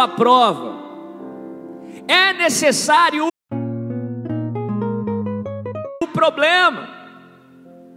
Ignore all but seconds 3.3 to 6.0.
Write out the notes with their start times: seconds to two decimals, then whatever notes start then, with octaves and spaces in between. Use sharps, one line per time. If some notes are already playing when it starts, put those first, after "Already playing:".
3.51 A#2 C#4
3.90 B3
4.25 E4
4.29 A#2 D#4
4.55 G#4
4.69 G#3
4.82 A#4
5.07 G#2 A#4
5.26 B4
5.46 G#2 C#5
5.66 B4
5.75 D#5
5.85 C#5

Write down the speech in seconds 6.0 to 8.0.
o problema.